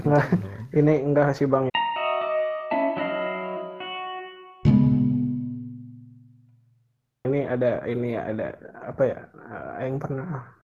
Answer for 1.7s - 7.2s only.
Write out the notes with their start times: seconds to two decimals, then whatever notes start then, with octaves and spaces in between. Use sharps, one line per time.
1.75 A#5
1.96 F#4 D#5 E5
2.21 D#5 D6
2.71 C#4 E4 E5 A5
2.97 F#3 E4 D#5 F5
3.80 F#4
4.65 A#2 C#3 G#3 B3